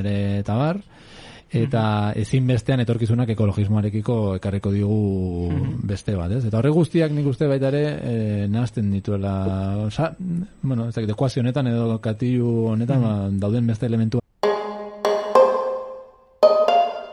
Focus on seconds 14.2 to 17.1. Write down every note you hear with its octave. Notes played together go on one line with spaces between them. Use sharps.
G#3
G#3
C5
D#5
F5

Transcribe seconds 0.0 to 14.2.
ere eta bar, eta ezin bestean etorkizunak ekologismoarekiko ekarriko digu beste bat, ez? Eta horre guztiak nik uste baita ere e, nahazten dituela, oza, bueno, ez dakit, ekuazio honetan edo katiu honetan ba, dauden beste elementu